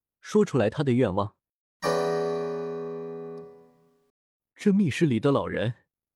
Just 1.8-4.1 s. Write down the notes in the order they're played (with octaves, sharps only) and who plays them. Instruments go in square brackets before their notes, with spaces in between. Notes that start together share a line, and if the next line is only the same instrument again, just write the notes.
[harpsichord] E2 B3 C#4 D5 G5 A#5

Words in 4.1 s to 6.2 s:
这密室里的老人